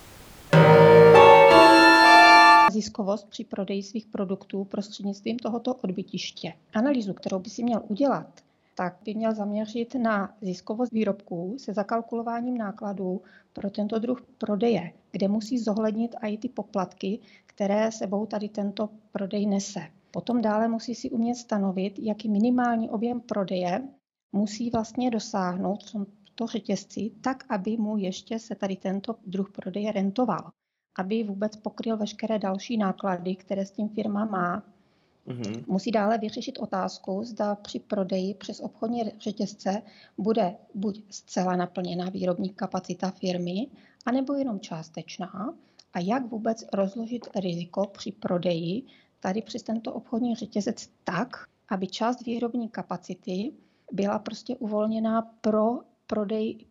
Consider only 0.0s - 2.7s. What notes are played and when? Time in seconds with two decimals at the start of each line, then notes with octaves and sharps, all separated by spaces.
0.53 A1 A#4 D5
1.14 G4 C#5 A5
1.51 E4 A5 F6
2.01 F5 D6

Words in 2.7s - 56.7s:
ziskovost při prodeji svých produktů prostřednictvím tohoto odbytiště. Analýzu, kterou by si měl udělat, tak by měl zaměřit na ziskovost výrobků se zakalkulováním nákladů pro tento druh prodeje, kde musí zohlednit i ty poplatky, které sebou tady tento prodej nese. Potom dále musí si umět stanovit, jaký minimální objem prodeje musí vlastně dosáhnout to řetězci tak, aby mu ještě se tady tento druh prodeje rentoval. Aby vůbec pokryl veškeré další náklady, které s tím firma má. Mm-hmm. Musí dále vyřešit otázku, zda při prodeji přes obchodní řetězce bude buď zcela naplněná výrobní kapacita firmy, anebo jenom částečná a jak vůbec rozložit riziko při prodeji tady přes tento obchodní řetězec tak, aby část výrobní kapacity byla prostě uvolněná pro prodej